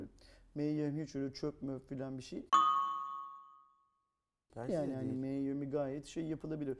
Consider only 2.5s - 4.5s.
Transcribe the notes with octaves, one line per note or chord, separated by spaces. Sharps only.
C#6 D#6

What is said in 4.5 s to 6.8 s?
Bence yani hani M20 gayet şey yapılabilir.